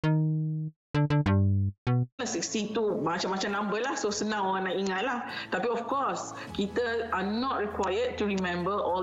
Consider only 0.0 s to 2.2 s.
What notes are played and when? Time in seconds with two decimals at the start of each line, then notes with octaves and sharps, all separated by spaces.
0.04 D#3
0.94 D3
1.10 D3
1.26 G2
1.87 B2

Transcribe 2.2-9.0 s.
lah 62, macam-macam number lah. So senang orang nak ingat lah. Tapi of course, kita are not required to remember all